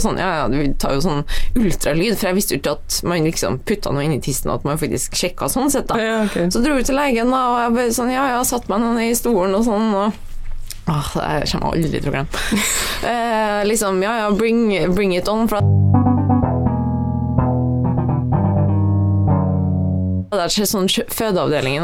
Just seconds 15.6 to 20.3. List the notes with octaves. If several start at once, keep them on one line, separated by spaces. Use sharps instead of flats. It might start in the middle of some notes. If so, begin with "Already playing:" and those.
Already playing: G2 D3
B3 C#4
B3 C#4
C4 D4
B3 C#4
E2 B2
G#3 A#3
E2 B2
E3 F#3
D#3 F3
D3 E3
G2 D3 D#3 F3
D#3 F3
D3 E3
D#3
F#2 D3